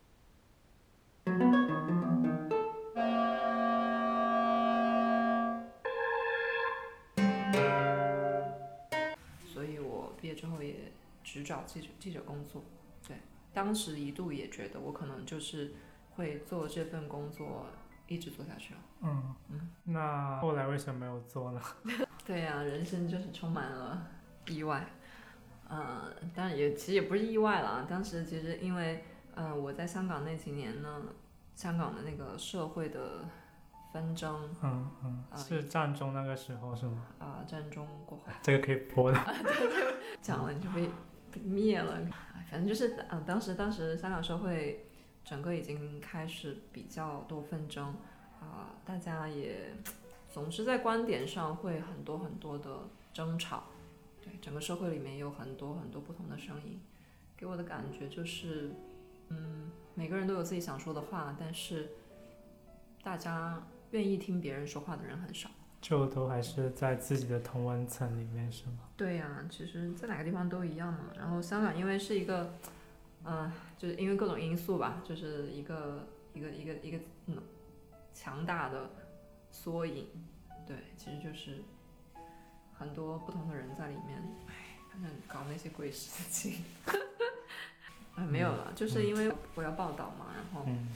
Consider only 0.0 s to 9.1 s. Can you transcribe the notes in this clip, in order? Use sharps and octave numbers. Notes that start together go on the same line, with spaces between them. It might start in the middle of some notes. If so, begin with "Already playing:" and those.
F#3
B3
C#5
D#3
F3
E2
D#3
A4
F#2 C3 A#3
A#4 C5 G#5 A5
G3 C4 A4
C#3 G3 G#4 B4
F5
D#4